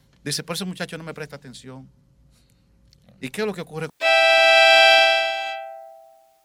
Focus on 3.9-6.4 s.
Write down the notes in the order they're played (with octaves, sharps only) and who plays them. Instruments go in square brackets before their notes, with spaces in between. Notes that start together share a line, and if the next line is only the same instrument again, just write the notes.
[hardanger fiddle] E5 G5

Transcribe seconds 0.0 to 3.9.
dice, por ese muchacho no me presta atención. ¿Y qué es lo que ocurre